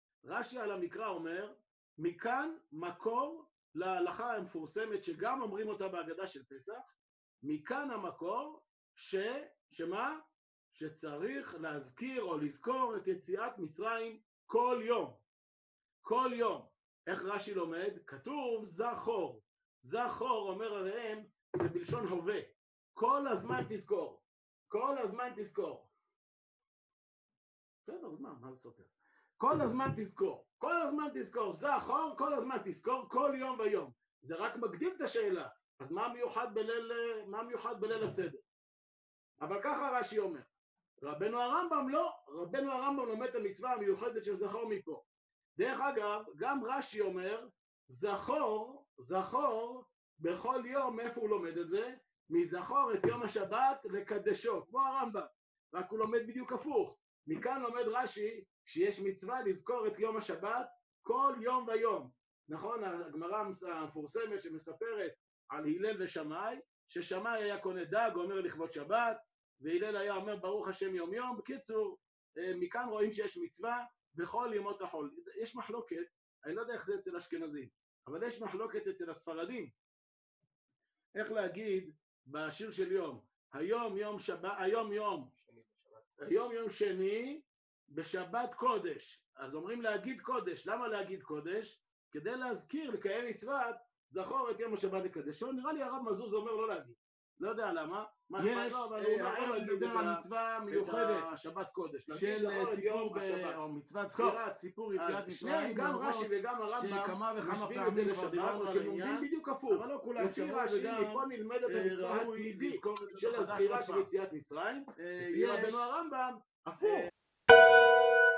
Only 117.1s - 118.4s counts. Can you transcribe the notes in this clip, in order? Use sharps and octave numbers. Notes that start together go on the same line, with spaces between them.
A#4 B4 E5 F#5